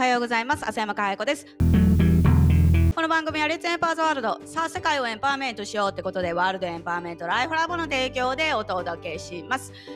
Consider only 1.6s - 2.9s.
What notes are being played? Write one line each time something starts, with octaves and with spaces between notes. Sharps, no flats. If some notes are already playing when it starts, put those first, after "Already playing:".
Already playing: E1 E2 B2
F#3 A3
E3 G3
E1 E2 B2 D3 F#3
D3
E3